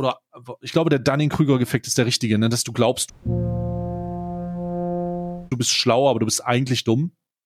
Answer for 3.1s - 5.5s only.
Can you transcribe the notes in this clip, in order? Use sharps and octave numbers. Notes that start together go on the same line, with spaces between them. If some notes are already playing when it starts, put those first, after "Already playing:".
D2 A#2 F3 A#3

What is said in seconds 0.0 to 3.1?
oder ich glaube der Dunning-Krüger-Effekt ist der richtige, ne? dass du glaubst,